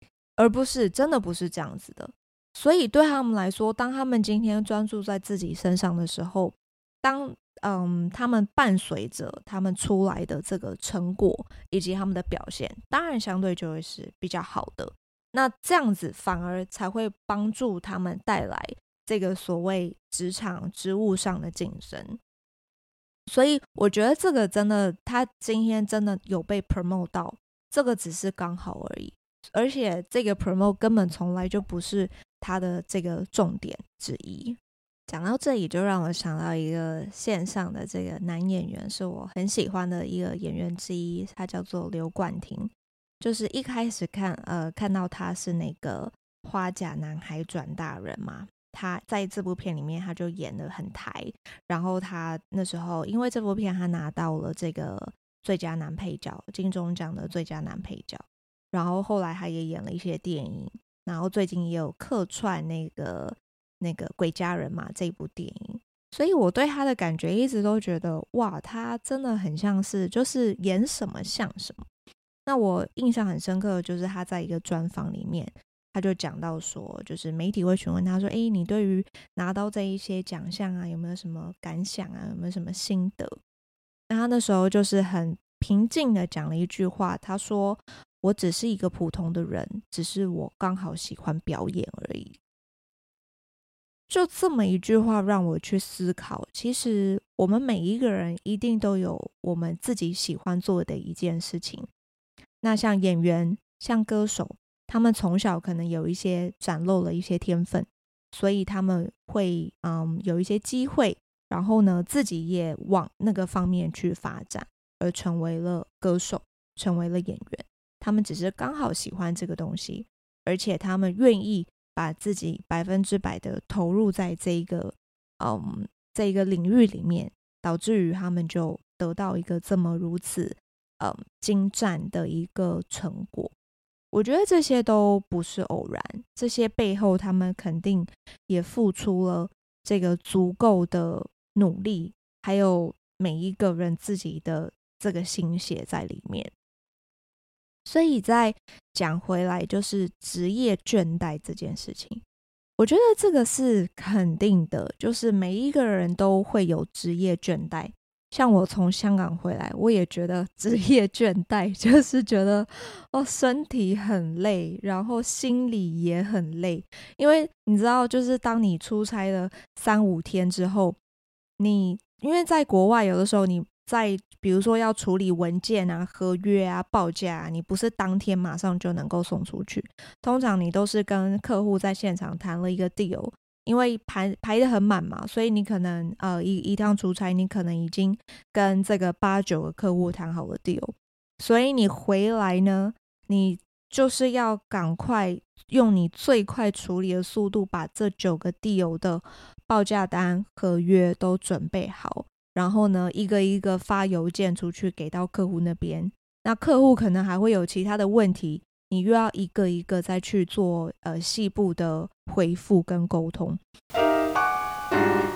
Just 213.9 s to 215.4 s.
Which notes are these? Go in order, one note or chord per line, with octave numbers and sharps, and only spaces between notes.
D#4 G4 A#4 E5 F5
F#5 G#5 C#6 D6 F#6
G#2 G3 D4 F4 F#4